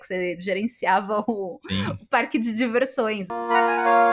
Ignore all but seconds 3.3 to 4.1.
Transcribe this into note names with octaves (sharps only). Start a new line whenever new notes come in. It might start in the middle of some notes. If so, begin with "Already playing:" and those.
Already playing: A#3 F4
B5
F#5 A#5
G#5
F#5
C#5 F5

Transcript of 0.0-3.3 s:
Que você gerenciava o, o parque de diversões.